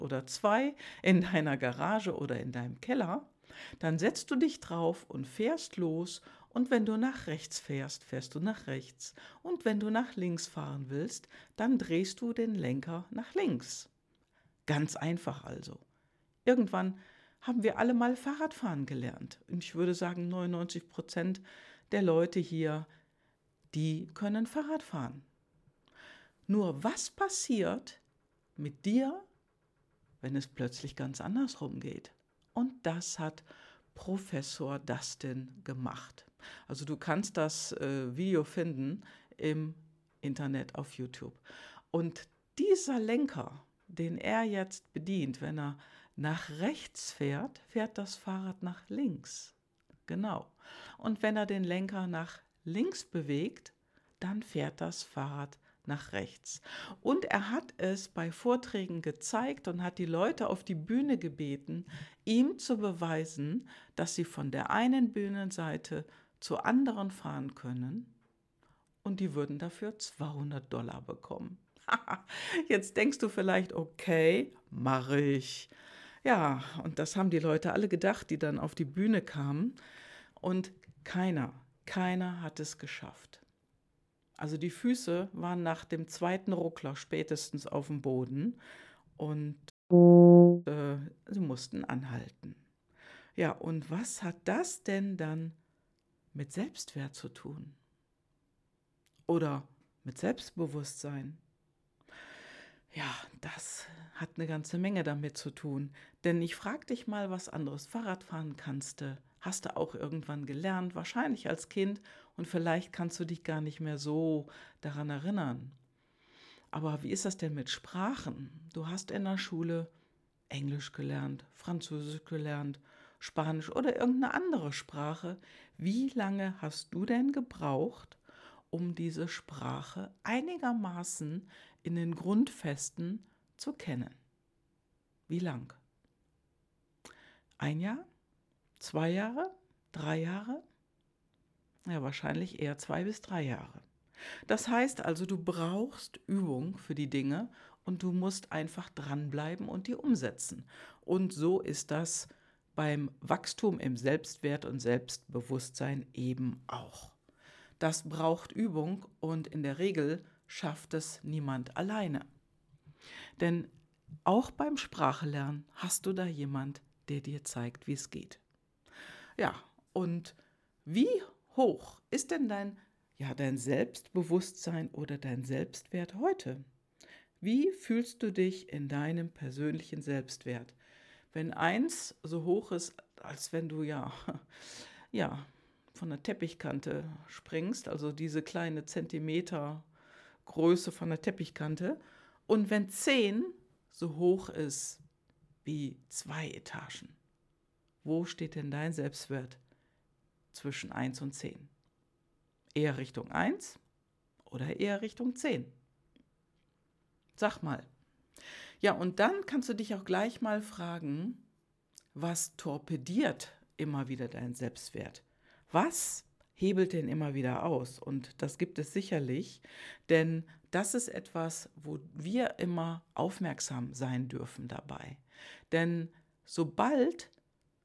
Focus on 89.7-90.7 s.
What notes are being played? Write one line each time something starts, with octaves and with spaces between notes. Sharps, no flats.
F3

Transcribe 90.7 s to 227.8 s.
äh, sie mussten anhalten. Ja, und was hat das denn dann mit Selbstwert zu tun? Oder mit Selbstbewusstsein? Ja, das hat eine ganze Menge damit zu tun. Denn ich frage dich mal was anderes. Fahrradfahren kannst du, hast du auch irgendwann gelernt, wahrscheinlich als Kind, und vielleicht kannst du dich gar nicht mehr so daran erinnern. Aber wie ist das denn mit Sprachen? Du hast in der Schule Englisch gelernt, Französisch gelernt, Spanisch oder irgendeine andere Sprache. Wie lange hast du denn gebraucht, um diese Sprache einigermaßen in den Grundfesten zu kennen. Wie lang? Ein Jahr? Zwei Jahre? Drei Jahre? Ja, wahrscheinlich eher zwei bis drei Jahre. Das heißt also, du brauchst Übung für die Dinge und du musst einfach dranbleiben und die umsetzen. Und so ist das beim Wachstum im Selbstwert und Selbstbewusstsein eben auch. Das braucht Übung und in der Regel schafft es niemand alleine. Denn auch beim Sprachelernen hast du da jemand, der dir zeigt, wie es geht. Ja, und wie hoch ist denn dein, ja, dein Selbstbewusstsein oder dein Selbstwert heute? Wie fühlst du dich in deinem persönlichen Selbstwert? Wenn eins so hoch ist, als wenn du ja, ja, von der Teppichkante springst, also diese kleine Zentimeter Größe von der Teppichkante. Und wenn 10 so hoch ist wie zwei Etagen, wo steht denn dein Selbstwert zwischen 1 und 10? Eher Richtung 1 oder eher Richtung 10? Sag mal. Ja, und dann kannst du dich auch gleich mal fragen, was torpediert immer wieder deinen Selbstwert? Was hebelt den immer wieder aus? Und das gibt es sicherlich, denn das ist etwas, wo wir immer aufmerksam sein dürfen dabei. Denn sobald